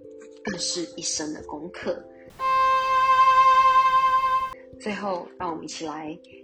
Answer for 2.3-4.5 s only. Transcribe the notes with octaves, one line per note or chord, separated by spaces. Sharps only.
C5